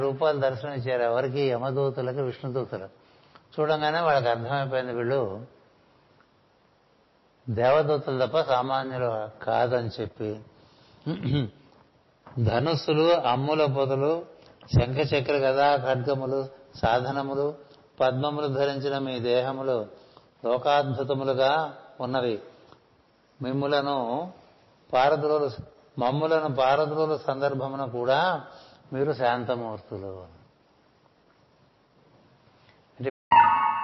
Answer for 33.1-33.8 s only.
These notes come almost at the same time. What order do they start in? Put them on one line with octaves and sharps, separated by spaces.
A#5 A5 F#6 D#6 C#6